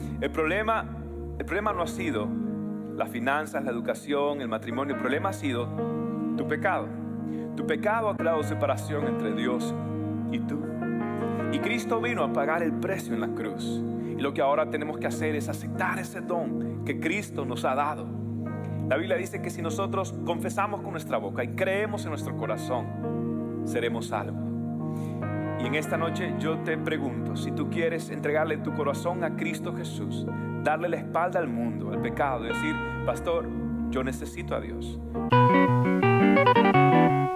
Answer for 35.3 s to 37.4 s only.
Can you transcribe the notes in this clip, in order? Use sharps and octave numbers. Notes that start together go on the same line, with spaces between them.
B2 B4
F#3 C#4
B2
F#3 C#4
A#2 G4
G3 A#3 D4
A#2 C#5
B4
G3 A#3 D4 A#4
G4
C#3 F#4
E3 B3 D4
C#3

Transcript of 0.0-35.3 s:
El problema, el problema no ha sido las finanzas, la educación, el matrimonio. El problema ha sido tu pecado. Tu pecado ha creado separación entre Dios y tú. Y Cristo vino a pagar el precio en la cruz. Y lo que ahora tenemos que hacer es aceptar ese don que Cristo nos ha dado. La Biblia dice que si nosotros confesamos con nuestra boca y creemos en nuestro corazón, seremos salvos. Y en esta noche yo te pregunto, si tú quieres entregarle tu corazón a Cristo Jesús, darle la espalda al mundo, al pecado, decir, pastor, yo necesito a Dios. Yo